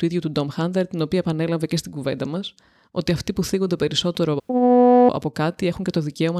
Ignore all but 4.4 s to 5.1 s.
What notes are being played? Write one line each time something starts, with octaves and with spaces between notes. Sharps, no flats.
B3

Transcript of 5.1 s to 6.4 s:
από κάτι έχουν και το δικαίωμα